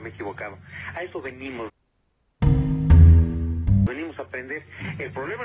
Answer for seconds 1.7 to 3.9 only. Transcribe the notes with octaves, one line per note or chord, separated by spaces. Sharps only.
D#3 C4
E2
G2